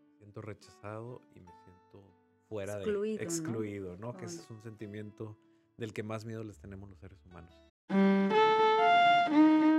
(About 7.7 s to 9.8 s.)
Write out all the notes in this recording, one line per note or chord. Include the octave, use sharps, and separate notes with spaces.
G3
A4
F5
D#4